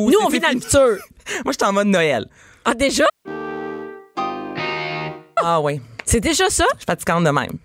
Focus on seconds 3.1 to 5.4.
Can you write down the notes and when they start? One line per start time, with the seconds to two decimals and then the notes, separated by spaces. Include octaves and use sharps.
3.27 D#2 G4 A4
4.17 G#1 D#4 F4 G4 D#6
4.58 D#2 D#4 F#4
4.90 D#3